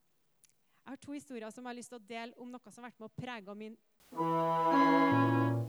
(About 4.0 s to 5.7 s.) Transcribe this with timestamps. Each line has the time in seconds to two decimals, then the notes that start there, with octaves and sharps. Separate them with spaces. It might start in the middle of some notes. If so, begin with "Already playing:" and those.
4.17 E3 B5
4.72 C#4 C7
5.12 A#2